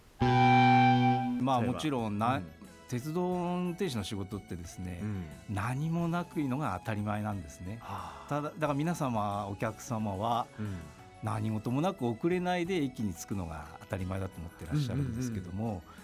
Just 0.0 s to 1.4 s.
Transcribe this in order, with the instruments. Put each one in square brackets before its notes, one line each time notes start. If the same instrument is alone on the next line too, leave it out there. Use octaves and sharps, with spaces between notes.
[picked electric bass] B2 [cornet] G5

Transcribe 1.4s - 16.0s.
まあもちろんな、うん、鉄道運転手の仕事ってですね、うん、何もなくいのが当たり前なんですね、はあ、ただだから皆様お客様は、何事もなく遅れないで駅に着くのが当たり前だと思ってらっしゃるんですけども、うんうんうん、